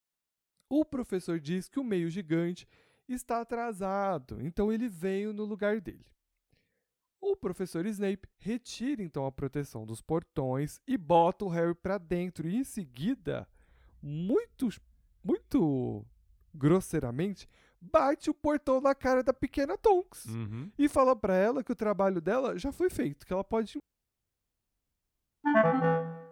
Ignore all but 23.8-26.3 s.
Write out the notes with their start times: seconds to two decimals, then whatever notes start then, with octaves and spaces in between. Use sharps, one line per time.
25.45 D4
25.54 A3
25.63 E3
25.72 C4
25.81 E3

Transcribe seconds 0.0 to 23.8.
O professor diz que o meio gigante está atrasado, então ele veio no lugar dele. O professor Snape retira então a proteção dos portões e bota o Harry para dentro e em seguida, muito muito grosseiramente, bate o portão na cara da pequena Tonks Uhum. e fala para ela que o trabalho dela já foi feito, que ela pode ir